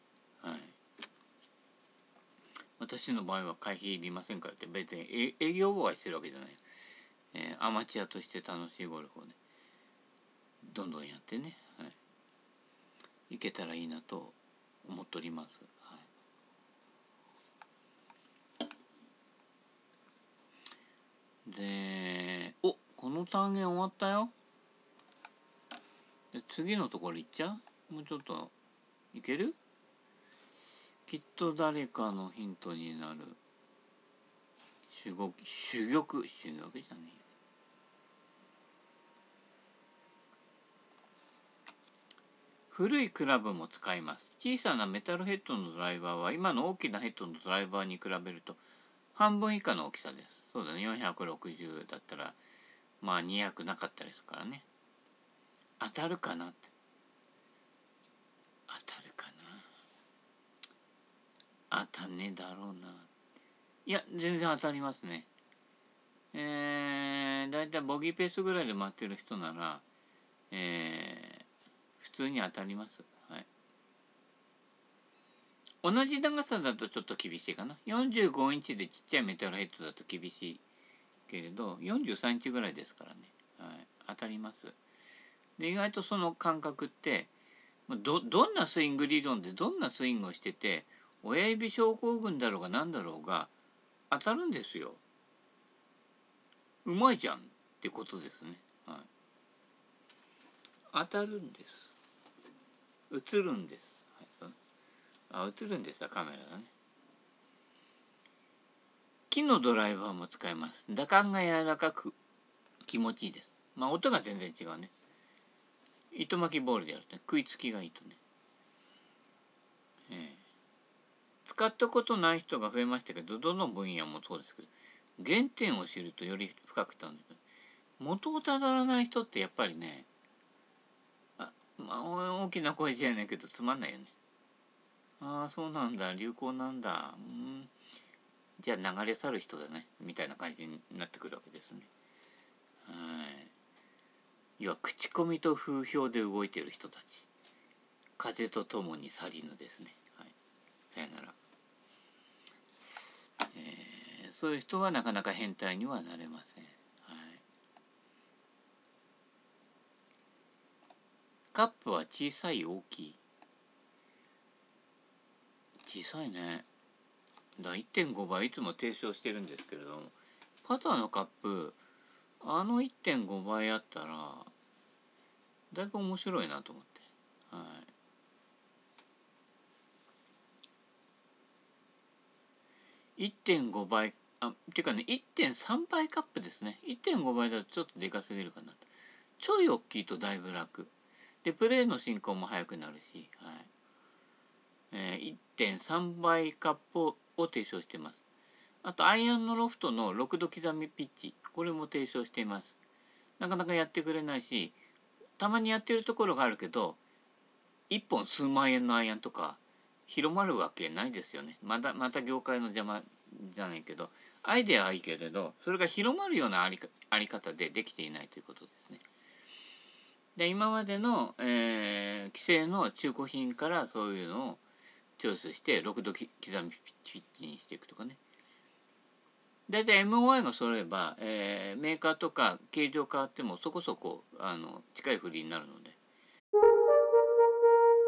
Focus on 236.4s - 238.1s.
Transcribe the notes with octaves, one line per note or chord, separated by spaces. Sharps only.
G#4
A#4
D5
A#4
A#4
A#4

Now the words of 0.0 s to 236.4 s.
はい。私の場合は会費いりませんからって別に営業妨害してるわけじゃない、えー、アマチュアとして楽しいゴルフをねどんどんやってね、はい、いけたらいいなと思っております、でおこの単元終わったよ。で次のところ行っちゃう？もうちょっといける？きっと誰かのヒントになる。主語主玉？主玉じゃねえ古いクラブも使います。小さなメタルヘッドのドライバーは今の大きなヘッドのドライバーに比べると半分以下の大きさです。そうだね。460だったら まあ200なかったですからね。当たるかな当たるかな。当たんねえだろうな。いや全然当たりますね。えー、だいたいボギーペースぐらいで待ってる人ならえー、普通に当たります。はい。同じ長さだとちょっと厳しいかな。45インチでちっちゃいメタルヘッドだと厳しい けれど43インチぐらいですからね、はい、当たります。で意外とその感覚ってどどんなスイング理論でどんなスイングをしてて親指症候群だろうが何だろうが当たるんですよ。うまいじゃんってことですね。はい、当たるんです。映るんです、はい、あ映るんですカメラがね。木のドライバーも使えます。打感が柔らかく気持ちいいです。まあ音が全然違うね。糸巻きボールでやる、ね、食いつきがいいとね、えー、使ったことない人が増えましたけどどの分野もそうですけど原点を知るとより深く楽しむ元をたどらない人ってやっぱりねあ、まあ、大きな声じゃないけどつまんないよね。ああそうなんだ。流行なんだ。うん。じゃあ流れ去る人だね。みたいな感じになってくるわけですね。はい。要は口コミと風評で動いている人たち。風とともに去りぬですね、はい、さよなら、えー、そういう人はなかなか変態にはなれません、はい、カップは小さい大きい。小さいね。だ1.5倍いつも提唱してるんですけれども パターのカップ あの1.5倍あったら だいぶ面白いなと思って。はい。1.5倍あっていうかね1.3倍カップですね。1.5倍だとちょっとでかすぎるかなと。ちょい大きいとだいぶ楽。でプレーの進行も速くなるし、はい。えー、1.3倍カップを提唱してます。あとアイアンのロフトの6度刻みピッチこれも提唱しています なかなかやってくれないしたまにやってるところがあるけど 1本数万円のアイアンとか 広まるわけないですよねまたまた業界の邪魔じゃないけどアイデアはいいけれどそれが広まるようなありあり方でできていないということですね。で今までの、えー、規制の中古品からそういうのを チョイスして6度刻み ピッチにしていくとかね。大体 MOI が揃えば、えー、メーカーとか形状変わってもそこそこあの近い振りになるので